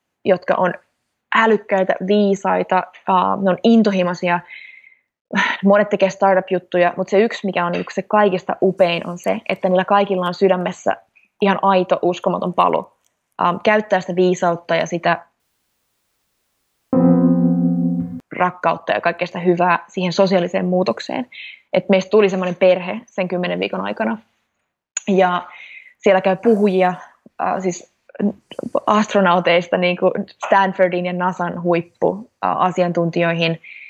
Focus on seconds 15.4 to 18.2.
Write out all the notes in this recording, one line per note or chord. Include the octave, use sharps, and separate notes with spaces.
F3 B3 C4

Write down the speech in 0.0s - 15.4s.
jotka on älykkäitä, viisaita, uh, ne on intohimoisia, monet tekee startup-juttuja, mutta se yksi, mikä on se kaikista upein, on se, että niillä kaikilla on sydämessä ihan aito, uskomaton palu. Ähm, käyttää sitä viisautta ja sitä